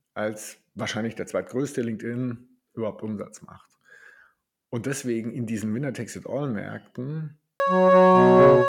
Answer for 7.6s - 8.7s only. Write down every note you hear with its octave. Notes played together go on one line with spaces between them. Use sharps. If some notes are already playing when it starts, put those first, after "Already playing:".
Already playing: C#5
F#3
F#3
B2
C#3